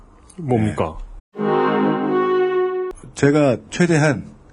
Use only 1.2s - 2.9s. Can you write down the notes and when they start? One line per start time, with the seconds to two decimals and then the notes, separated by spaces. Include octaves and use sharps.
1.40 D#3 G#3 C4 F#4
2.07 F#4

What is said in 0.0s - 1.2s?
뭡니까?